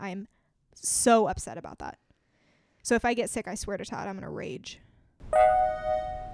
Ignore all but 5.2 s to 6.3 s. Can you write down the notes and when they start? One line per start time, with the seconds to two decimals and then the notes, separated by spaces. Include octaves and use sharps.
5.33 D#5 F#5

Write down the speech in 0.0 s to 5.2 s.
I'm so upset about that. So if I get sick, I swear to Todd, I'm going to rage.